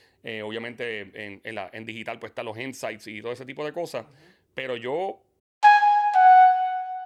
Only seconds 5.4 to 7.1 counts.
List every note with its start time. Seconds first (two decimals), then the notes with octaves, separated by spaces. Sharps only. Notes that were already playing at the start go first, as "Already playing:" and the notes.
5.63 G#5
6.15 F#5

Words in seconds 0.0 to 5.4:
Eh, obviamente en, en, digital pues están los insights y todo ese tipo de cosas. Pero yo